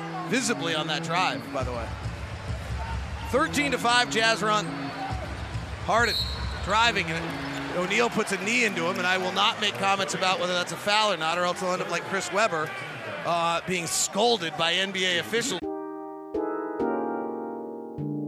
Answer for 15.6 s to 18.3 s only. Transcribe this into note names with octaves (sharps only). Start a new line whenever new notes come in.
D#4 G4
D#4 E4 F#4 G#4 A4 B4
A#3 C#4 D#4 F4 G4 A#4
D3 G#3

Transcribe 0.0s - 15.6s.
visibly on that drive, by the way. 13 to 5, Jazz run. Harden driving, and O'Neal puts a knee into him, and I will not make comments about whether that's a foul or not, or else I'll end up like Chris Webber uh, being scolded by NBA official